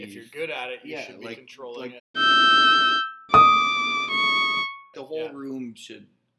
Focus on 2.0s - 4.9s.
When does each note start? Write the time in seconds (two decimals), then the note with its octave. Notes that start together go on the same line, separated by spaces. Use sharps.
2.18 E6 G6
3.34 D6 D#6
4.11 C#6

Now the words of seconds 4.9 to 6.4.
the whole yeah. room should.